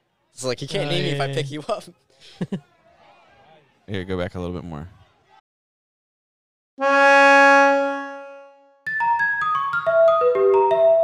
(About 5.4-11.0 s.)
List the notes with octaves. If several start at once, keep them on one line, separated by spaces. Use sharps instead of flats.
C#4
A6
A#5
G#6
D#6
C#6
F6
E5
D#6
B4
G4
A#5
E5